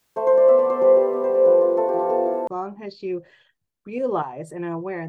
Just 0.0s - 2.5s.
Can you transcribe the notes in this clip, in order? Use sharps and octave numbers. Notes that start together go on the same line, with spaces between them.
A3 C5
C5
A3 D5
B3 E5
D5
B3
C5
G3 B4
G3
B3
C5
G3
D5
F3 B4
F4
A3 A4
G4
F3
F4
B3 A4
E4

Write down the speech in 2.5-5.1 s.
long as you realize and are aware